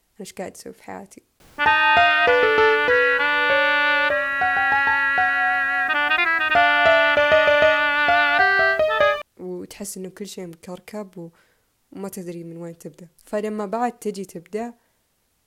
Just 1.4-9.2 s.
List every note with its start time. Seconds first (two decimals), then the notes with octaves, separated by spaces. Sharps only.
1.59 D4
1.66 D#4 A5
1.97 F5
2.27 D4 B4
2.43 A4
2.58 A4
2.88 C#4 B4
3.19 D4
3.50 C#5
4.10 C#4 D5
4.41 F#5
4.57 G5
4.72 G#5
4.87 A5
5.18 F#5
5.88 D#4
5.94 D4
6.10 D#4
6.18 F4
6.25 E4
6.40 D#4
6.50 D#4
6.55 D4 F5
6.86 E5
7.16 D4 D5
7.32 D#5
7.47 D5
7.62 D#5
8.08 F5
8.39 G4 F#5
8.59 E5
8.79 D#5
8.89 A4
9.00 G#4 D5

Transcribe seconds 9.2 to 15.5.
وتحس إنه كل شيء مكركب و... وما تدري من وين تبدأ. فلما بعد تجي تبدأ